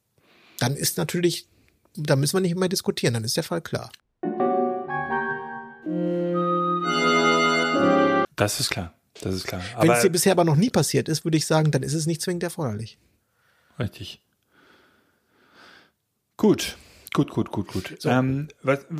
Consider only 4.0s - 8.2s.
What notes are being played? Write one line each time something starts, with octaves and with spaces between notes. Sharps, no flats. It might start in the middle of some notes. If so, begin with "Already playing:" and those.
F#3 A3 D4 F4 F#4
B3 F#4 G4 C#5 F#5 D6
D2 D3 G5 G#5 C#6 G#6
A#3 G4 G5 A#5 C#6 G6
F3 D#4
D#6
E3 B3 D4 G#4 F5 F#6
G#2 F3 C#4 D#4 F4 G4 C#5